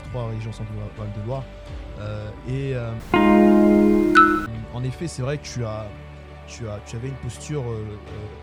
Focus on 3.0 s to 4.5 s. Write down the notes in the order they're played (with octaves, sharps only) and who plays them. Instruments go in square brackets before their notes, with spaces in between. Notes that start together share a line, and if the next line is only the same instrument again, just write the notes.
[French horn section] G#3 [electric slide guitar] D#4 F4
[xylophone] E6 F#6